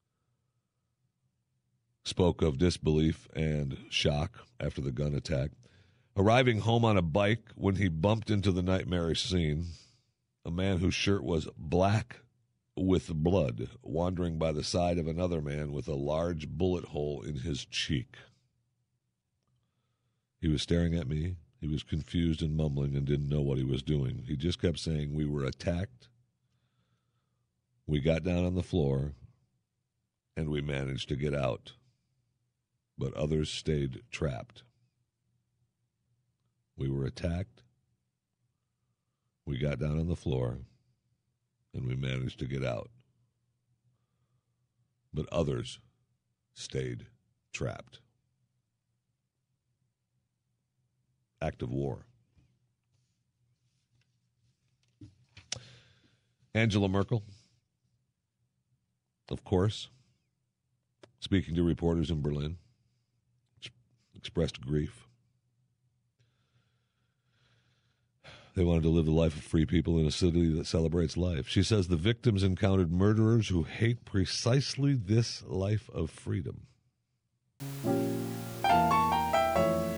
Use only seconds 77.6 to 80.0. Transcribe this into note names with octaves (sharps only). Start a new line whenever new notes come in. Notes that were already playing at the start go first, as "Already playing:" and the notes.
Already playing: C#3
A#2 F3 C#4 G4
G5
E2 E3 A#3 F5 A5
A5 C#6
G5 A#5
E5 G5
F2 E3 A3 C#5 E5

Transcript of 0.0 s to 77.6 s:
spoke of disbelief and shock after the gun attack. Arriving home on a bike when he bumped into the nightmarish scene, a man whose shirt was black with blood, wandering by the side of another man with a large bullet hole in his cheek. He was staring at me. He was confused and mumbling and didn't know what he was doing. He just kept saying, We were attacked. We got down on the floor and we managed to get out, but others stayed trapped. We were attacked. We got down on the floor and we managed to get out. But others stayed trapped. Act of war. Angela Merkel, of course, speaking to reporters in Berlin, expressed grief They wanted to live the life of free people in a city that celebrates life. She says the victims encountered murderers who hate precisely this life of freedom.